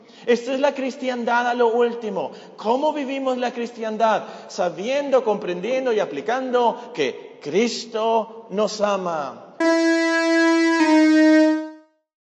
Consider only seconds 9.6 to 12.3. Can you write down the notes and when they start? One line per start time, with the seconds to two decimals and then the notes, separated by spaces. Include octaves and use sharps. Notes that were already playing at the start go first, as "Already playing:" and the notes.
Already playing: E4
10.80 D#4